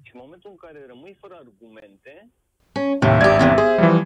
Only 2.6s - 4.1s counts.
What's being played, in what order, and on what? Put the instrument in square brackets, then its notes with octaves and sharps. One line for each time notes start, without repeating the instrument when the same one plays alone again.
[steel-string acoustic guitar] C#4
[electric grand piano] D#2 [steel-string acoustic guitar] A2 C3 [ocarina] E5
[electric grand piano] G#1 D5 G#6 [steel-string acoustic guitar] G2 G4
[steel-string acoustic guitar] E2 C3 E3
[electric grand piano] G#4 [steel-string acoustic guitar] C5
[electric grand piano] E3 F3 G3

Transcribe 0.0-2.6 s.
Și în momentul în care rămâi fără argumente,